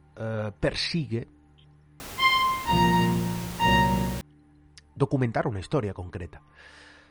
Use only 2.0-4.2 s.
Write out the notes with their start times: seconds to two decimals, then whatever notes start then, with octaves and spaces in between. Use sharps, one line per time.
2.19 C6
2.67 C2 A#2 F3 A#5
3.60 C2 A#2 F#3 A#5